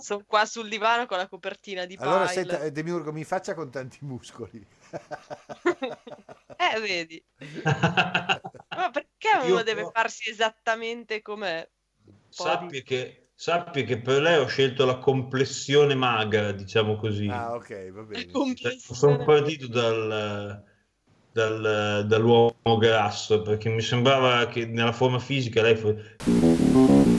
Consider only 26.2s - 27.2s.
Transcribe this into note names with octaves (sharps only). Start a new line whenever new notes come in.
A#1
E2
D1
C3
C#2
A#1